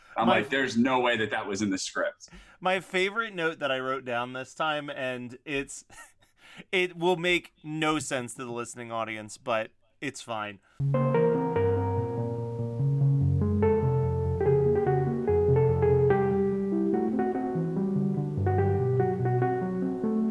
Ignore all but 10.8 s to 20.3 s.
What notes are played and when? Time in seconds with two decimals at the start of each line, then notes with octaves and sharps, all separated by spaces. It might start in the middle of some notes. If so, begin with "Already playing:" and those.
Already playing: C#3
10.94 A#3 C5
11.14 E3 A#4
11.35 C4
11.56 G2 A#4
11.77 C4
11.97 A#2
12.18 A#2
12.38 A#2
12.59 A#2
12.79 C#3
13.01 C#3
13.21 F#2
13.41 G#3
13.62 F2 A4
13.83 C3
14.03 F2
14.25 F2
14.41 G4
14.45 C#3 G#4
14.66 A#3
14.76 G4
14.86 C#3 F#4
15.07 A#3
15.27 F2 G#4
15.48 C3
15.56 A4
15.69 F2
15.82 G#4
15.89 C3
16.10 G3 G4
16.31 G3
16.52 G3
16.72 E4
16.93 A3 F#4
17.13 C4
17.19 F#4
17.35 C4 F#4
17.55 E3
17.76 G3
17.96 D3
18.17 D3
18.37 G2
18.47 F#4
18.58 F#3 G4
18.79 B2
19.00 F#3 F#4
19.20 B2
19.25 F#4
19.42 C4 F#4
19.62 F#3
19.82 C4
20.04 A3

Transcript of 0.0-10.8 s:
I'm My- like, "There's no way that that was in the script." My favorite note that I wrote down this time, and it's it will make no sense to the listening audience, but it's fine.